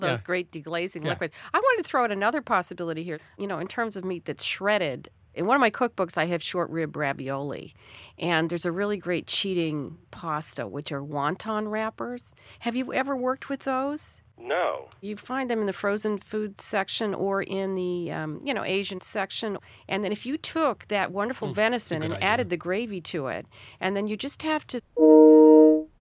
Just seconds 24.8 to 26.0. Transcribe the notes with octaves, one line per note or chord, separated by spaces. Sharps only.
D#4 A#4